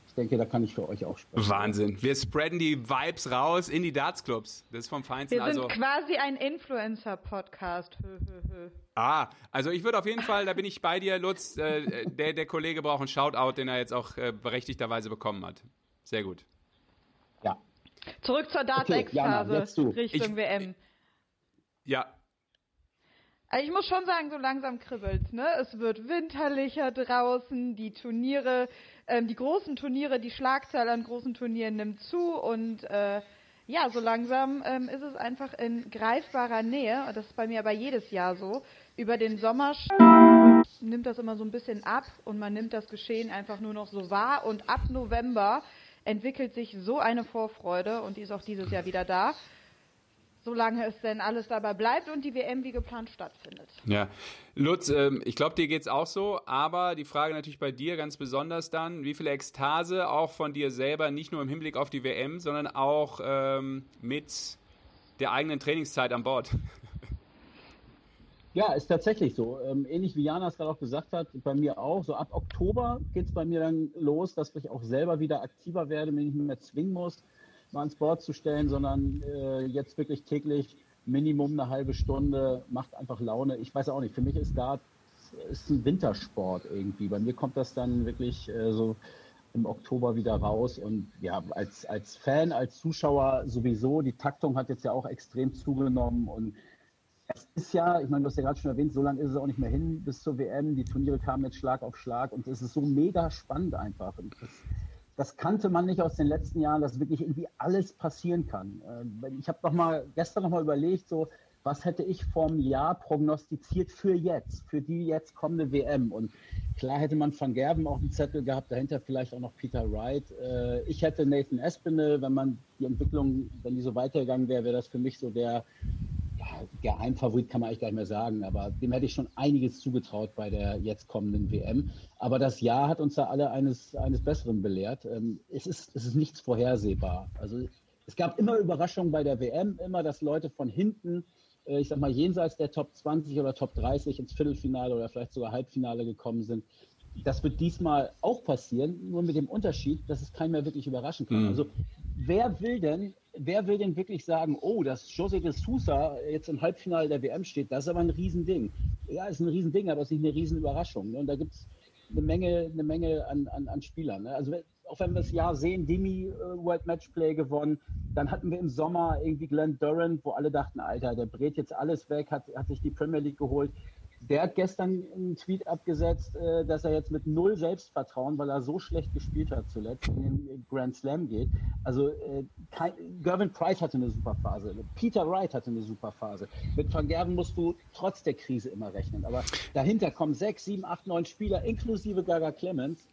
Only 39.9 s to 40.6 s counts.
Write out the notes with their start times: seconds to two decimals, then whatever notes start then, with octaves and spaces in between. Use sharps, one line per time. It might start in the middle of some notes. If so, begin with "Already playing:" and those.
Already playing: G4
39.99 A#3 E4
40.45 A#3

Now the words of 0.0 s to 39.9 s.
Ich denke, da kann ich für euch auch sprechen. Wahnsinn. Wir spreaden die Vibes raus in die Darts-Clubs. Das ist vom Feinsten. Wir sind Also, quasi ein Influencer-Podcast. Ah, also ich würde auf jeden Fall, da bin ich bei dir, Lutz, äh, der, der Kollege braucht einen Shoutout, den er jetzt auch äh, berechtigterweise bekommen hat. Sehr gut. Ja. Zurück zur Okay, jetzt du. Richtung Ich- WM. Ja, Also ich muss schon sagen, so langsam kribbelt's, ne? Es wird winterlicher draußen, die Turniere, ähm, die großen Turniere, die Schlagzahl an großen Turnieren nimmt zu und äh, ja, so langsam ähm, ist es einfach in greifbarer Nähe. Das ist bei mir aber jedes Jahr so. Über den Sommer